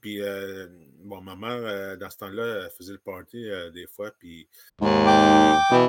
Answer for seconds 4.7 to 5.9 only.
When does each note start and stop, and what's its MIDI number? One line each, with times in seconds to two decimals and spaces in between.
4.81 5.55 39
4.81 5.57 44
5.06 5.76 79
5.06 5.76 86
5.72 5.86 47
5.72 5.85 52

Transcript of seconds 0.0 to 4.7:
Puis bon, ma mère, dans ce temps-là, faisait le party des fois, puis